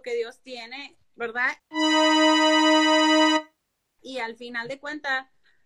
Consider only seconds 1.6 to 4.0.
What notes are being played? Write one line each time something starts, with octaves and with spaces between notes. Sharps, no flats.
D#4 B5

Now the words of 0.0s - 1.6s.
que Dios tiene, ¿verdad?